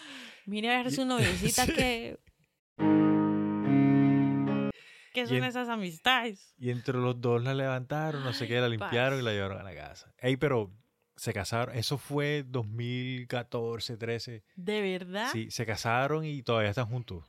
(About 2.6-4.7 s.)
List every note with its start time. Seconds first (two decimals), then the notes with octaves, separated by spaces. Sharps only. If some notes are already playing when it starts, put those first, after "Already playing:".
2.79 G#2 D#3 G#3 D#4
3.63 C#3
4.46 G#3 C#4